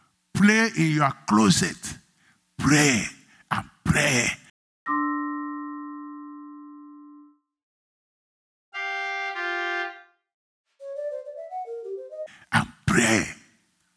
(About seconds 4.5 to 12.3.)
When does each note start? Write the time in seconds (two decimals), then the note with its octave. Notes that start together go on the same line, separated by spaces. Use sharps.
4.86 D4 C6 D6 E6 A#6
8.74 G4 F5
9.34 F4 G4
10.80 C#5
10.95 D5
11.11 C5
11.25 D5
11.36 E5
11.50 F#5
11.66 A#4
11.84 G4
11.97 C5
12.11 D#5